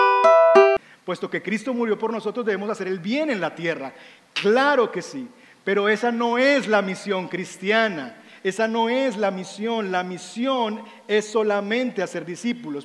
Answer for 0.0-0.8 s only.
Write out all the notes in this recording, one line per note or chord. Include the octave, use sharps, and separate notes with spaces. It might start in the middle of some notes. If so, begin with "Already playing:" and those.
Already playing: G4 B4
E5
G4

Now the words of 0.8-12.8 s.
Puesto que Cristo murió por nosotros, debemos hacer el bien en la tierra. Claro que sí, pero esa no es la misión cristiana. Esa no es la misión. La misión es solamente hacer discípulos.